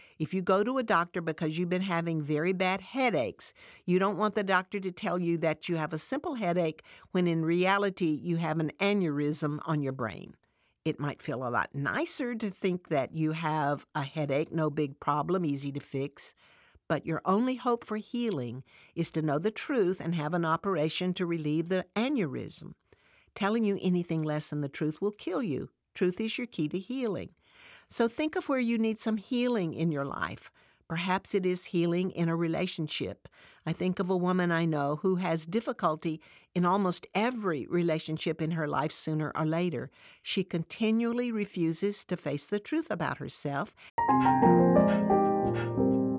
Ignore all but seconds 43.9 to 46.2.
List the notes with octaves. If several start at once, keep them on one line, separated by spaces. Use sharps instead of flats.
A#5
C3 G#5 C6
G5 A#5
F3 A#3 G5 A#5
C5
G#3 D5
D#4 G4
A#2
G3 C4 G4 A#4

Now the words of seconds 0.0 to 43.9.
If you go to a doctor because you've been having very bad headaches, you don't want the doctor to tell you that you have a simple headache when in reality you have an aneurysm on your brain. It might feel a lot nicer to think that you have a headache, no big problem, easy to fix. But your only hope for healing is to know the truth and have an operation to relieve the aneurysm. Telling you anything less than the truth will kill you. Truth is your key to healing. So think of where you need some healing in your life. Perhaps it is healing in a relationship. I think of a woman I know who has difficulty in almost every relationship in her life sooner or later. She continually refuses to face the truth about herself